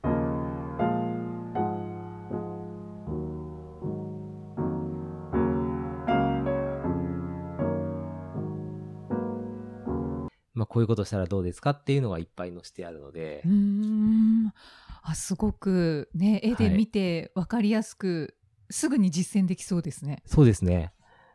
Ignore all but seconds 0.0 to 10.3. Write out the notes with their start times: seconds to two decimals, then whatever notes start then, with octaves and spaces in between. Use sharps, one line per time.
0.04 D#2 C#3 F3 A#3 D#5
0.79 A#2 F3 G#3 F5
1.55 G#2 F3 G#3 F#5
2.30 G#2 F3 G#3
3.06 D#2 D#3 F#3
3.82 G#2 D#3 F#3
4.57 F2 D#3 F#3 A#3
5.32 D#2 C#3 F#3 A#3
6.07 C#2 C#3 F#3 A#3 F5
6.46 C#5
6.84 F2 C#3 F3
7.59 F#2 D#3 A#3 C#5
8.34 G#2 D#3 F#3
9.10 G#2 F#3 A#3 B4
9.86 D#2 C#3 F#3 A#3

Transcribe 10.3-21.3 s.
まあ、こういうことしたらどうですかっていうのがいっぱい載せてあるのでうー、ん。あ、すごくね、絵で見てわかりやすく、すぐに実践できそうですね。そうですね。